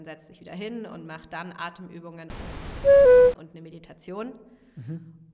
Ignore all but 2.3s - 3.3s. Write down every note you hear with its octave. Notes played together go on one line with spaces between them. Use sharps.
C#5
B4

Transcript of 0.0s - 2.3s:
setzt sich wieder hin und macht dann Atemübungen